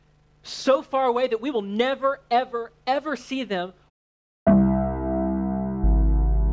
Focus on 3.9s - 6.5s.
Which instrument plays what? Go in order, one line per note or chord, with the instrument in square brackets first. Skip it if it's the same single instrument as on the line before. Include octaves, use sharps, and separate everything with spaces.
[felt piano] C2 E5
[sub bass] G#1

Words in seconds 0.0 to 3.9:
so far away that we will never, ever, ever see them